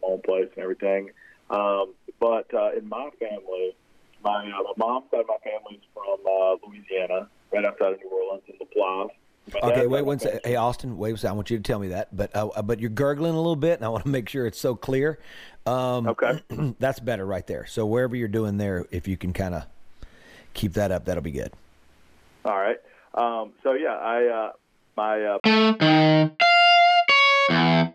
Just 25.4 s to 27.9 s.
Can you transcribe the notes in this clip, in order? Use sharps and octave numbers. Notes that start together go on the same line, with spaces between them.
A3
D#3
F5
C#5
E2